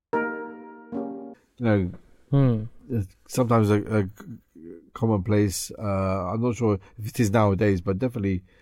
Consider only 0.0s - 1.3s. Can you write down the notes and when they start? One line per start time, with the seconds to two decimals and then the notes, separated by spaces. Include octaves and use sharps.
0.13 A#3 D#4 G4 A#4
0.92 A#3 C#4 G4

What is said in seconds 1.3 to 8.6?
you know, Hmm. sometimes a, a commonplace. Uh, I'm not sure if it is nowadays, but definitely